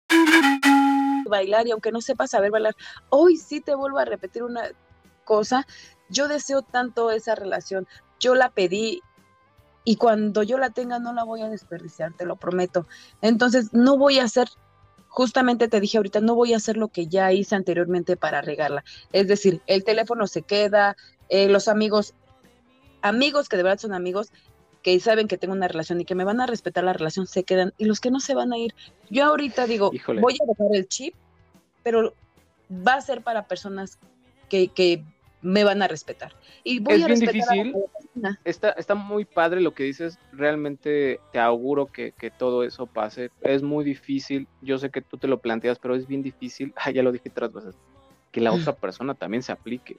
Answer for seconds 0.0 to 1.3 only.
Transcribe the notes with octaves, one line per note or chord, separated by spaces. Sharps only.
E4
D#4
E4
C#4
C#4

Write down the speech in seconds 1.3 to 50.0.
bailar, y aunque no sepas saber bailar, hoy sí te vuelvo a repetir una cosa, yo deseo tanto esa relación, yo la pedí y cuando yo la tenga no la voy a desperdiciar, te lo prometo. Entonces no voy a hacer justamente te dije ahorita, no voy a hacer lo que ya hice anteriormente para regarla. Es decir, el teléfono se queda, eh, los amigos, amigos que de verdad son amigos, que saben que tengo una relación y que me van a respetar la relación, se quedan. Y los que no se van a ir, yo ahorita digo, voy a dejar el chip, pero va a ser para personas que, que me van a respetar. Y voy es bien difícil. está, está muy padre lo que dices. Realmente te auguro que, que, todo eso pase. Es muy difícil. Yo sé que tú te lo planteas, pero es bien difícil. ya lo dije otras veces. Que la otra persona también se aplique.